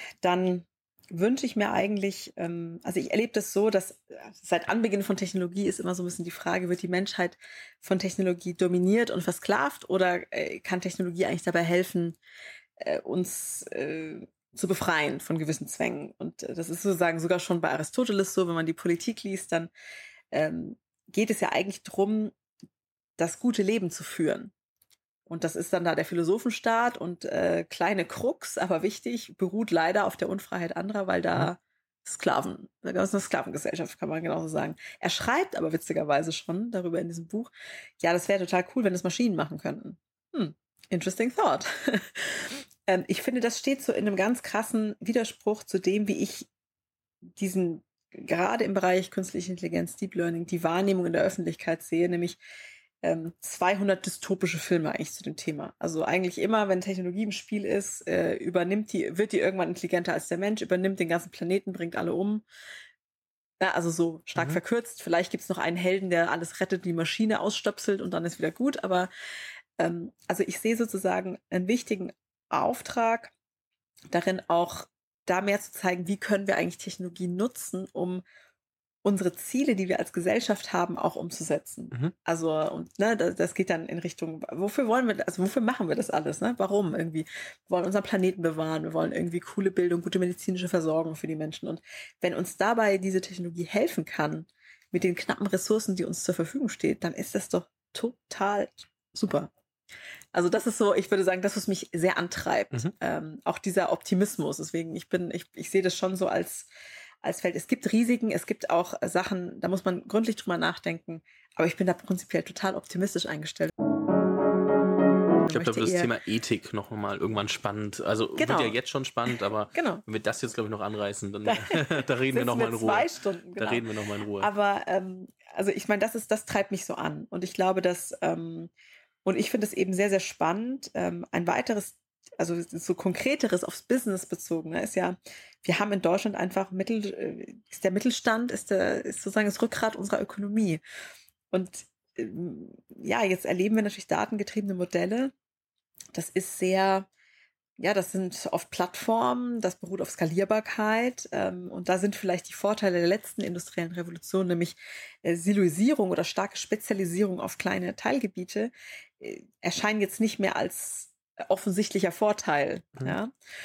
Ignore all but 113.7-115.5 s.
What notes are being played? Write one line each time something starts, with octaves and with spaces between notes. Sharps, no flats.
G#2 D#3 A3 C#4
F#3 C#4 G#4 D#5
F#3 C#4 G#4 D#5
F#3 C#4 G#4 D#5
F#3 C#4 G#4 D#5
E3 G#3 B3 F#4